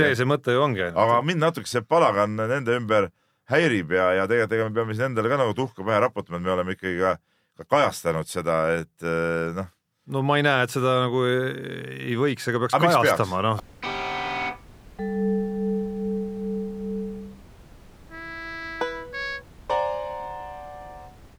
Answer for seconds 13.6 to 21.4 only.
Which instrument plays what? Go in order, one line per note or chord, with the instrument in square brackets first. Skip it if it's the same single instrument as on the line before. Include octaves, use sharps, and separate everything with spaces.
[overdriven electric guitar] B3 G4
[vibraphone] G3 A4
[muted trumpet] E4
[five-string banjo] B4
[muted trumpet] C#5
[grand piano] C5 D5 F#5 G#5 A#5